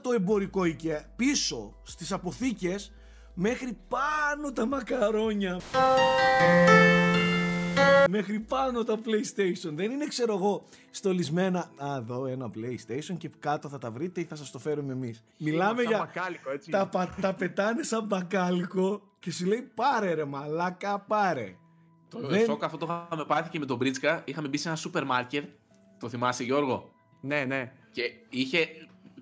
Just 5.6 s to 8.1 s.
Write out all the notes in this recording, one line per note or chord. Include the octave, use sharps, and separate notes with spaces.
C4
A#5
G4
F3
A4
F5
C#4